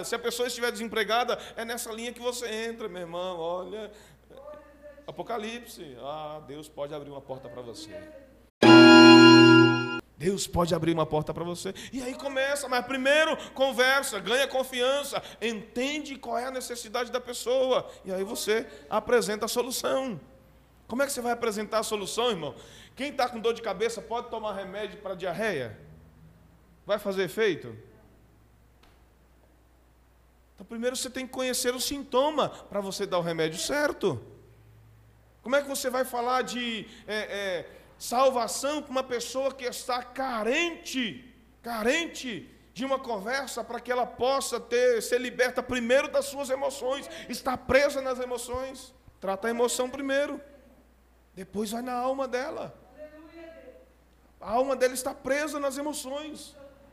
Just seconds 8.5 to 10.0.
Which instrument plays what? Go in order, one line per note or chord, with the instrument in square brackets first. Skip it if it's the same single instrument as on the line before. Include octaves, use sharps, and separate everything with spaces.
[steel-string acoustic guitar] B2 [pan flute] E4 [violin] G#5 F6